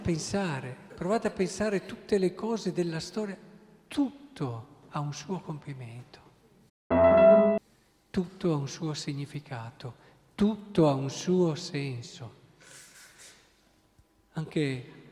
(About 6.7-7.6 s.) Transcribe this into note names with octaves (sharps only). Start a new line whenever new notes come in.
F2 E5
E5
G3
E5
G#3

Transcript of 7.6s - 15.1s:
tutto ha un suo significato, tutto ha un suo senso. Anche